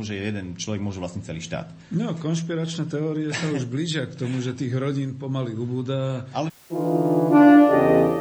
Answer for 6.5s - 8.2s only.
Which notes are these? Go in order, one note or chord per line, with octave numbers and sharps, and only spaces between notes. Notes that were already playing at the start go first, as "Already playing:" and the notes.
D3 E3 D#4 F4
D4 F4
E2 C#3 G4 A4 D#5